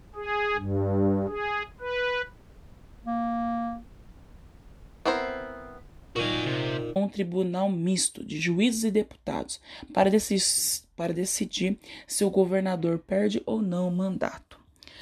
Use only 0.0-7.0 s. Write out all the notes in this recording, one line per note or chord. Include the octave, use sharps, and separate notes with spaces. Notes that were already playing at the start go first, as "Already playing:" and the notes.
G#4
G2
G#4
B4
A#3
B3 C4 E4 A#4 C5
A#2 D#3 F#4 G#5
C3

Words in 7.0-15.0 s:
um tribunal misto de juízes e deputados para, para decidir se o governador perde ou não o mandato.